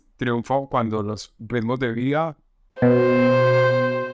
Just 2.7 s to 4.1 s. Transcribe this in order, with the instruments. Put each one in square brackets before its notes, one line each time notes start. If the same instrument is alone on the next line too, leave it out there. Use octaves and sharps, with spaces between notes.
[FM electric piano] B2 [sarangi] C5